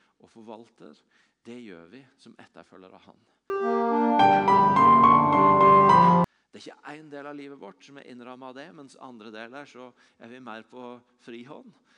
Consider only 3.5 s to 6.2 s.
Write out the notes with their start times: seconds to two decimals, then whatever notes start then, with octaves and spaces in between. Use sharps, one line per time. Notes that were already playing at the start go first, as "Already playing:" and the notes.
Already playing: G4
3.62 A#3
3.91 D4
4.19 G3 G5
4.47 G4 B5
4.76 A#3 C6
5.04 D4 C#6
5.33 G3 C6
5.60 G4 C6
5.89 F3 B5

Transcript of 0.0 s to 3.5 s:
og forvalter, det gjør vi som etterfølgere av han.